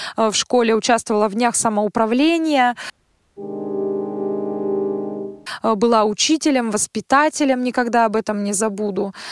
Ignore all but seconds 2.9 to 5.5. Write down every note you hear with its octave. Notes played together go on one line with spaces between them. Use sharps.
C3 D#3 G#3 D4 G4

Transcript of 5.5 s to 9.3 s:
была учителем, воспитателем, никогда об этом не забуду.